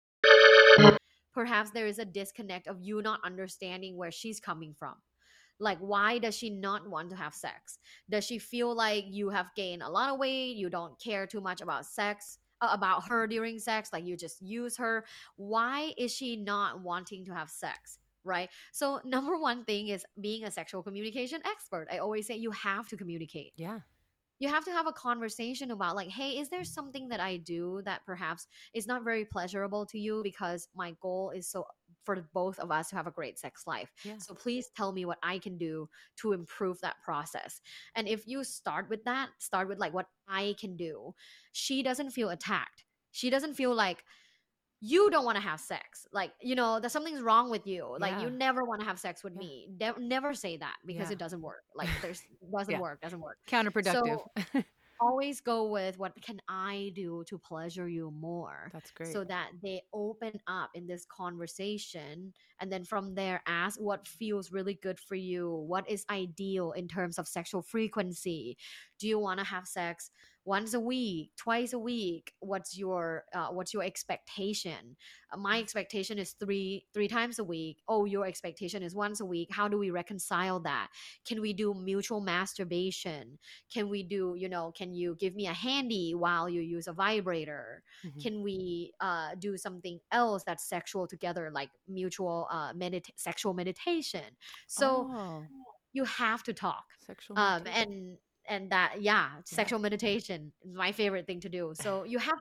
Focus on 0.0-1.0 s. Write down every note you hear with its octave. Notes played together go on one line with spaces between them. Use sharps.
A4 C#5 D5 D#6 F#6 G6
D3 G#3 G#4 B5 C6 F6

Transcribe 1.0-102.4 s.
Perhaps there is a disconnect of you not understanding where she's coming from. Like, why does she not want to have sex? Does she feel like you have gained a lot of weight? You don't care too much about sex, uh, about her during sex? Like, you just use her? Why is she not wanting to have sex? Right. So, number one thing is being a sexual communication expert. I always say you have to communicate Yeah. You have to have a conversation about like hey is there something that i do that perhaps is not very pleasurable to you because my goal is so for both of us to have a great sex life? Yeah. so please tell me what i can do to improve that process. And if you start with that start with like what i can do she doesn't feel attacked. She doesn't feel like you don't want to have sex like you know that something's wrong with you like you never want to have sex with me Ne- never say that because Yeah. it doesn't work like there's doesn't Yeah. work doesn't work Counterproductive. so always go with what can I do to pleasure you more. That's great. So that they open up in this conversation and then from there ask what feels really good for you, what is ideal in terms of sexual frequency. Do you want to have sex once a week, twice a week? What's your uh, what's your expectation? Uh, my expectation is 3 3 times a week. Oh, your expectation is once a week. How do we reconcile that? Can we do mutual masturbation? can we do you know can you give me a handy while you use a vibrator Mhm. can we uh, do something else that's sexual together like mutual uh, medit- sexual meditation so Oh, you have to talk sexual um meditation. and and that yeah sexual meditation is my favorite thing to do so you have